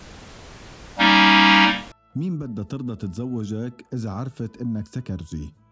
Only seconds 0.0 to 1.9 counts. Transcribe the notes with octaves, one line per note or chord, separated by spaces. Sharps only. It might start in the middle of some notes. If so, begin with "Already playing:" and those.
G3 A#3 C#4 D#4